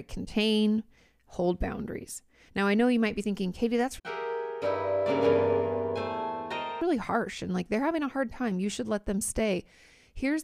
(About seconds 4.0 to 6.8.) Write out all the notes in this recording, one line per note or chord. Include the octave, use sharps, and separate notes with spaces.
G4 G#4 A#4 E5 F#5 G5
G2 G3 D#4 E4
G2 C#3 A#3 D5
E2 G2 E3 A#3 F5 G#5
A3 C5 G#5
A#4 C5 D#5 G5 A5 A#5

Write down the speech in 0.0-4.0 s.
to contain, hold boundaries. Now, I know you might be thinking, Kati, that's